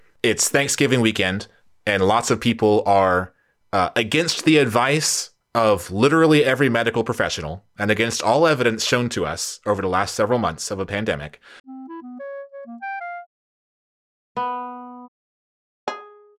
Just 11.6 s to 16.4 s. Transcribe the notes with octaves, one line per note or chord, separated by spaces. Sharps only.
C4
E4
B3
C#5
C#5
A#3
G5
F5
B3
G#4